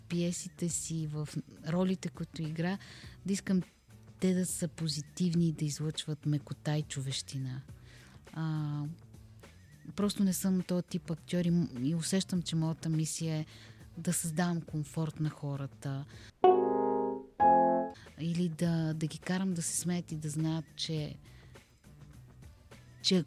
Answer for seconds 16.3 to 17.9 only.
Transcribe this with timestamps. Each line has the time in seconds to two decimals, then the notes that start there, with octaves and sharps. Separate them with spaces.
16.44 C3 G#3 F#4 A#4
17.40 F3 A3 C4 G#5